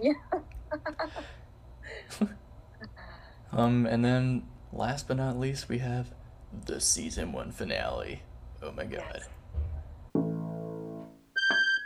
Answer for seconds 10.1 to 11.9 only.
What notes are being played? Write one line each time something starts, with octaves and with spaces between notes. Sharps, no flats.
A1
G6
G#6